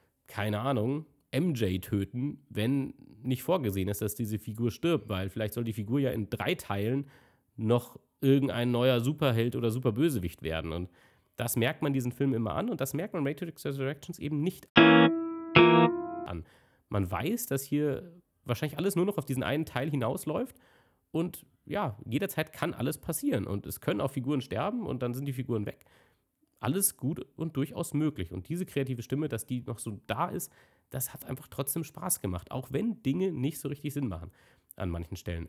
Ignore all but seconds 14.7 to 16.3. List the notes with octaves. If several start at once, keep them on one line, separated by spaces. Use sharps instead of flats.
E3 A#3 C#4 E4
E3 A#3 F4